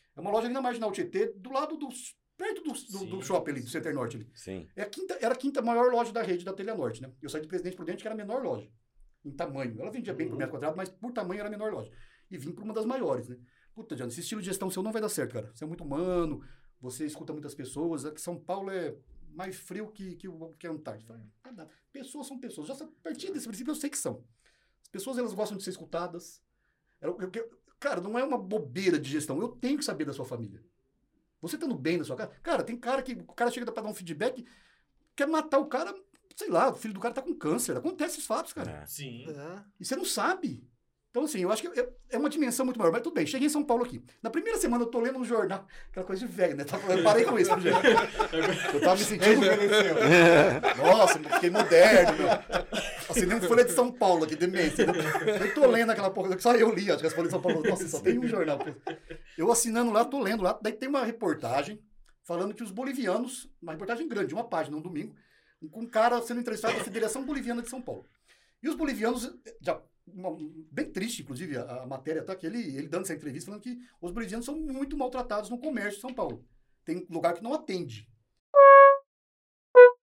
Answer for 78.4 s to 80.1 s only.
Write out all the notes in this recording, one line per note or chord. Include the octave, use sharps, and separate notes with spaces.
C#5
B4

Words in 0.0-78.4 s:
É uma loja ali na Marginal Tietê, do lado do. perto do, do, do shopping ali, do Center Norte ali. Sim. É a quinta, era a quinta maior loja da rede da Telha Norte, né? Eu saí de Presidente Prudente, que era a menor loja, em tamanho. Ela vendia bem por metro quadrado, mas por tamanho era a menor loja. E vim para uma das maiores, né? Puta, Diana, esse estilo de gestão seu não vai dar certo, cara. Você é muito humano, você escuta muitas pessoas. Aqui São Paulo é mais frio que, que, o- que a Antártida. Falei, "Ah, nada. Pessoas são pessoas. Já a partir desse princípio eu sei que são. As pessoas, elas gostam de ser escutadas. Eu- eu- eu- cara, não é uma bobeira de gestão. Eu tenho que saber da sua família. Você estando bem na sua casa. Cara, tem cara que o cara chega pra dar um feedback, quer matar o cara, sei lá, o filho do cara tá com câncer. Acontece esses fatos, cara. É. Sim. É. E você não sabe. Então, assim, eu acho que é, é uma dimensão muito maior. Mas tudo bem, cheguei em São Paulo aqui. Na primeira semana eu tô lendo um jornal, aquela coisa de velho, né? Tava- Eu parei com isso, gente. Eu tava me sentindo. Nossa, fiquei moderno, meu. Assinei um Folha de São Paulo aqui, demência. né? Eu tô lendo aquela porra, só eu li, acho que as Folhas de São Paulo. Nossa, só tem um jornal. Eu assinando lá, tô lendo lá. Daí tem uma reportagem falando que os bolivianos, uma reportagem grande, uma página, um domingo, com um cara sendo entrevistado da Federação Boliviana de São Paulo. E os bolivianos, já, uma- bem triste, inclusive, a, a matéria tá que ele, ele dando essa entrevista falando que os bolivianos são muito maltratados no comércio de São Paulo. Tem lugar que não atende.